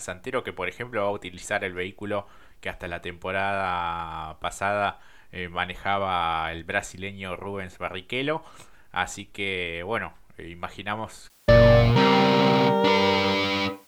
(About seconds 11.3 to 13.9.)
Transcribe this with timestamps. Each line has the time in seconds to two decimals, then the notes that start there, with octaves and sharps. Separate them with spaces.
11.48 F#1 A#2 D5
11.96 C#2 G3 C4 A#4
12.84 D4 B4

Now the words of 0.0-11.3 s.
Santero que por ejemplo va a utilizar el vehículo que hasta la temporada pasada eh, manejaba el brasileño Rubens Barrichello. Así que bueno, imaginamos